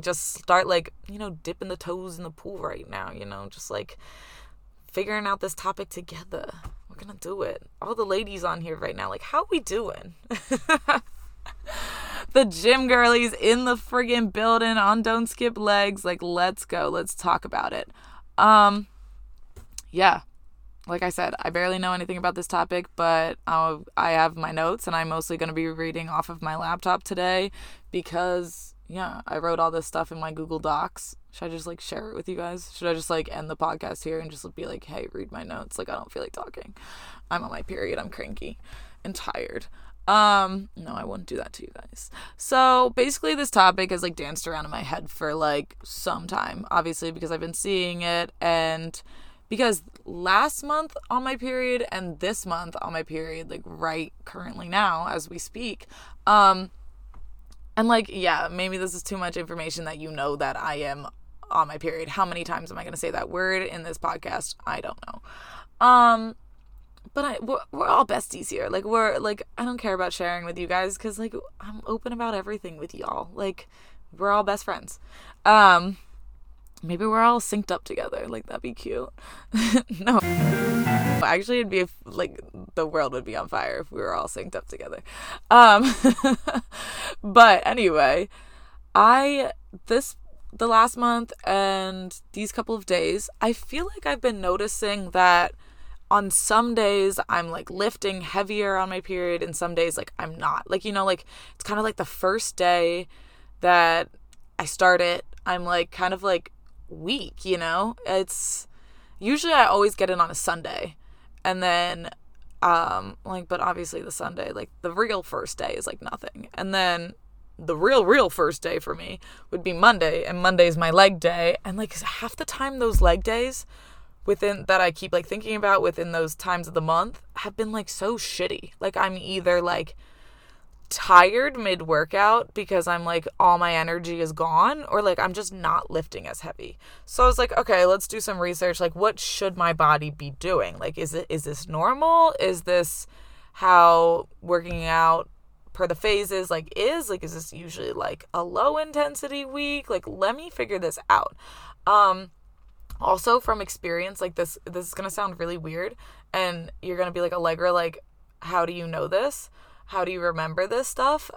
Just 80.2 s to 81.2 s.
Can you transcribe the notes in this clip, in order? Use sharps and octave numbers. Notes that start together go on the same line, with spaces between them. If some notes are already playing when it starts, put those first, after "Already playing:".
F2 F4
D#3 F#3 G3 A#3 D5
G4 A#4
A#3
A#2 E3 A3 E5 F#5 A5
F2 A2 C#4 B4 C#5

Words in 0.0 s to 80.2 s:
just start like, you know, dipping the toes in the pool right now, you know, just like figuring out this topic together We're gonna do it. All the ladies on here right now, like, how we doing? the gym girlies in the friggin' building on Don't Skip Legs. Like, let's go. Let's talk about it. Um, yeah. Like I said, I barely know anything about this topic, but I'll, I have my notes and I'm mostly going to be reading off of my laptop today because, yeah, I wrote all this stuff in my Google Docs should I just like share it with you guys? Should I just like end the podcast here and just be like, hey, read my notes? Like, I don't feel like talking. I'm on my period. I'm cranky and tired. Um, no, I wouldn't do that to you guys. So basically, this topic has like danced around in my head for like some time, obviously, because I've been seeing it and because last month on my period and this month on my period, like right currently now as we speak, um, and like, yeah, maybe this is too much information that you know that I am on my period. How many times am I going to say that word in this podcast? I don't know. Um, but I we're, we're all besties here. Like we're like I don't care about sharing with you guys because like I'm open about everything with y'all. Like we're all best friends. Um, maybe we're all synced up together. Like that'd be cute. no,